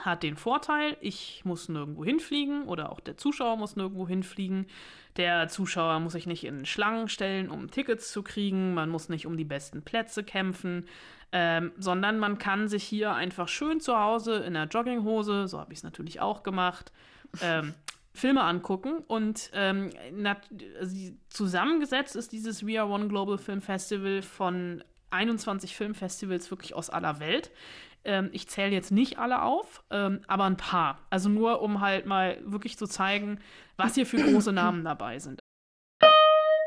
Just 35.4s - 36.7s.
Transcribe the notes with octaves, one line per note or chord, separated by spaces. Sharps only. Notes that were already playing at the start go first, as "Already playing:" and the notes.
D#5